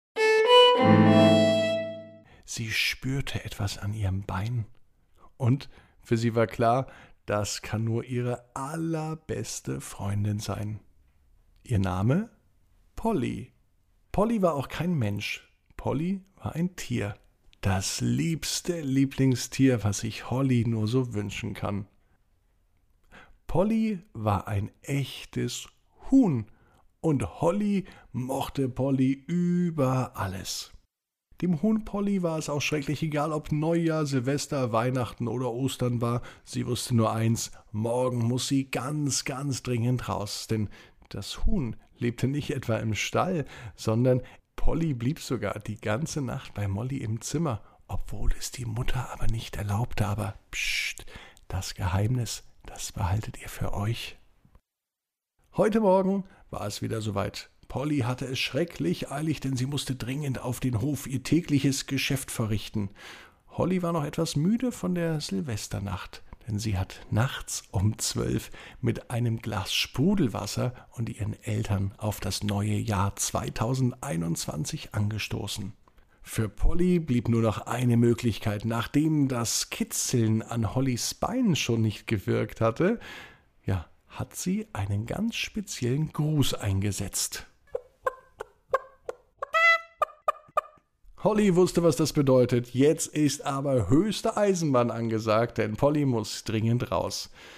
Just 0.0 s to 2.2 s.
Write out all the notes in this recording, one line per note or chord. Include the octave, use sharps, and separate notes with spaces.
A4
B4
G#2 E3 A3 C4
E5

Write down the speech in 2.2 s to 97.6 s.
Sie spürte etwas an ihrem Bein. Und für sie war klar, das kann nur ihre allerbeste Freundin sein. Ihr Name? Polly. Polly war auch kein Mensch. Polly war ein Tier. Das liebste Lieblingstier, was sich Holly nur so wünschen kann. Polly war ein echtes Huhn und Holly mochte Polly über alles. Dem Huhn Polly war es auch schrecklich egal, ob Neujahr, Silvester, Weihnachten oder Ostern war. Sie wusste nur eins, morgen muss sie ganz, ganz dringend raus, denn das Huhn lebte nicht etwa im Stall, sondern Polly blieb sogar die ganze Nacht bei Molly im Zimmer, obwohl es die Mutter aber nicht erlaubte. Aber psst, das Geheimnis, das behaltet ihr für euch. Heute Morgen war es wieder soweit. Polly hatte es schrecklich eilig, denn sie musste dringend auf den Hof ihr tägliches Geschäft verrichten. Holly war noch etwas müde von der Silvesternacht denn sie hat nachts um zwölf mit einem Glas Sprudelwasser und ihren Eltern auf das neue Jahr 2021 angestoßen. Für Polly blieb nur noch eine Möglichkeit, nachdem das Kitzeln an Hollys Bein schon nicht gewirkt hatte, ja, hat sie einen ganz speziellen Gruß eingesetzt. Holly wusste, was das bedeutet. Jetzt ist aber höchste Eisenbahn angesagt, denn Polly muss dringend raus.